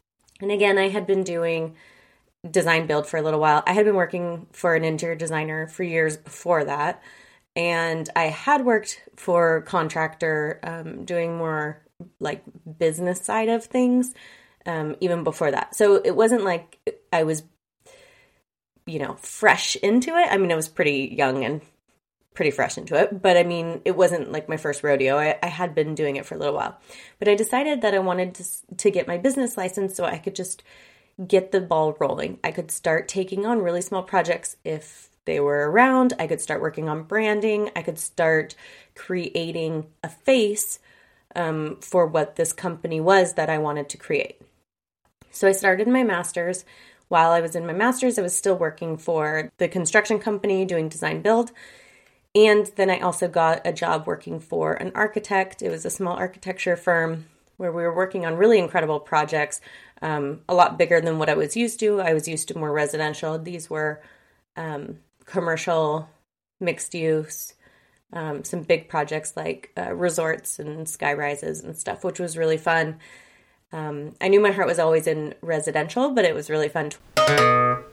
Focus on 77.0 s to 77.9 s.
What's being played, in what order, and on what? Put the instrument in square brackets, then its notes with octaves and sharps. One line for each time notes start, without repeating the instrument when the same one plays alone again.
[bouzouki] D#4
D3
B2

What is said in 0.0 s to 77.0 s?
And again, I had been doing design build for a little while. I had been working for an interior designer for years before that. And I had worked for contractor um, doing more like business side of things um, even before that. So it wasn't like I was, you know, fresh into it. I mean, I was pretty young and pretty fresh into it, but I mean, it wasn't like my first rodeo. I, I had been doing it for a little while, but I decided that I wanted to, to get my business license so I could just get the ball rolling. I could start taking on really small projects if they were around. I could start working on branding. I could start creating a face um, for what this company was that I wanted to create. So I started my master's. While I was in my master's, I was still working for the construction company doing design build. And then I also got a job working for an architect. It was a small architecture firm where we were working on really incredible projects, um, a lot bigger than what I was used to. I was used to more residential. These were um, commercial, mixed use, um, some big projects like uh, resorts and sky rises and stuff, which was really fun. Um, I knew my heart was always in residential, but it was really fun to